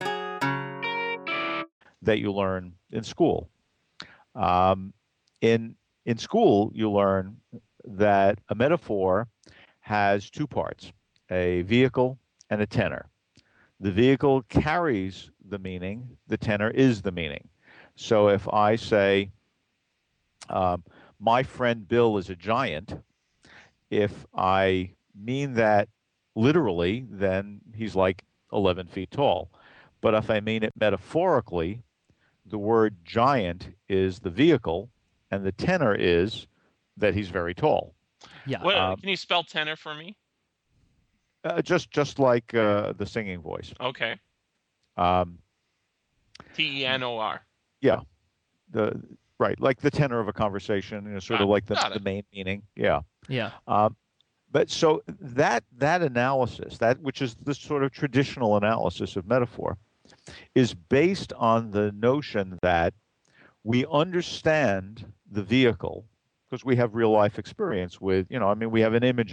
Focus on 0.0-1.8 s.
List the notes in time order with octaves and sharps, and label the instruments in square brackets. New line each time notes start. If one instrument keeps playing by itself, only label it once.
[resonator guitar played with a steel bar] F#3 G#4
C#3 F#3
[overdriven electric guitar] A#4
E4 D5